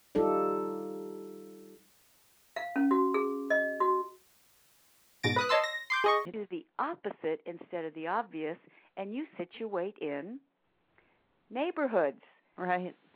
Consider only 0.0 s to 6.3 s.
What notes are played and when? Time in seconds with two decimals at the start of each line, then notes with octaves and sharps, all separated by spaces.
0.15 G3 D#4 F4 A4 D5
2.56 F5
2.76 C#4
2.91 F#4
3.14 G#4
3.50 D#5
3.80 F#4
5.23 G#2 B2 A6 A#6 D7
5.36 B4 D#6 F#6
5.49 C#5 D#5 A5 C6 E6
5.64 A#6
5.90 C6 D6 G6
6.04 G#4 D#5 C#6